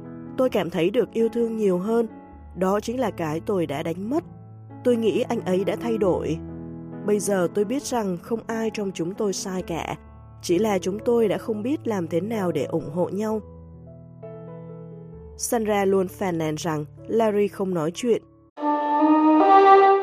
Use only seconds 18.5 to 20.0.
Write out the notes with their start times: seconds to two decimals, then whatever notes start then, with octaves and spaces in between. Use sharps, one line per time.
18.60 D4
19.00 D#4
19.40 G4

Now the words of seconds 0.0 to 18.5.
Tôi cảm thấy được yêu thương nhiều hơn, đó chính là cái tôi đã đánh mất. Tôi nghĩ anh ấy đã thay đổi. Bây giờ tôi biết rằng không ai trong chúng tôi sai cả, chỉ là chúng tôi đã không biết làm thế nào để ủng hộ nhau. Sandra luôn phàn nàn rằng Larry không nói chuyện.